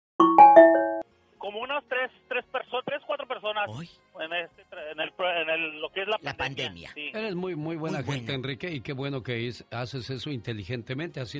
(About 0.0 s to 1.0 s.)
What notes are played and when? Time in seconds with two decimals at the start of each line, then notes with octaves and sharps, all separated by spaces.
0.20 E4 C#6
0.38 C#5 G#5
0.56 E4 E5
0.75 C#5